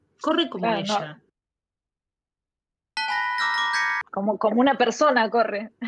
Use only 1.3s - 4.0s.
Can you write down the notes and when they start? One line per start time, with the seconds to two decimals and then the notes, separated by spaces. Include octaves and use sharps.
2.97 A5 F#6 B6 G7
3.08 G#5 B5 A#6
3.38 A#5 D6 E6 F6 G6 A#6
3.54 D6 A#6
3.73 G6 G#6 A#6 B6 C#7 D#7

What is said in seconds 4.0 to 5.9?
como, como una persona corre.